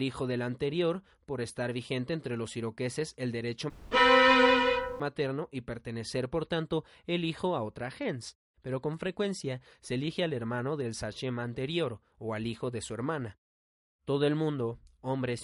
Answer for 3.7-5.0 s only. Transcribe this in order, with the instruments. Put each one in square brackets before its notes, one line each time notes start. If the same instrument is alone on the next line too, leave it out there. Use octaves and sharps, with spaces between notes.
[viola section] C4 B4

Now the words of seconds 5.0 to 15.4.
materno y pertenecer, por tanto, el hijo a otra gens, pero con frecuencia se elige al hermano del Sachem anterior o al hijo de su hermana. Todo el mundo, hombres